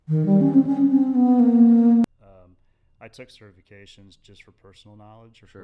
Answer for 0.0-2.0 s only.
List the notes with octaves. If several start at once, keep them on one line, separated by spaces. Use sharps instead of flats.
D#3
G3
C#4
C4
C#4
C4
B3
A#3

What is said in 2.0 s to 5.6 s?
um, I took certifications just for personal knowledge or Sure.